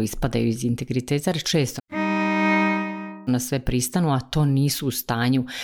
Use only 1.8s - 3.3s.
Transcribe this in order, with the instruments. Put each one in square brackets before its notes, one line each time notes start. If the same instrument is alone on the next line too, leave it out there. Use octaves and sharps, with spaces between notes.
[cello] G3 D#4